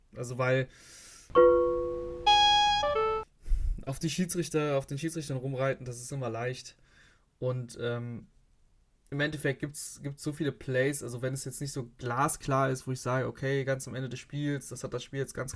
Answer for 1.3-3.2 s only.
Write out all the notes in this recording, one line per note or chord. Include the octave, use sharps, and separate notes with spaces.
F4 B4 C#6
G#5
D5
A4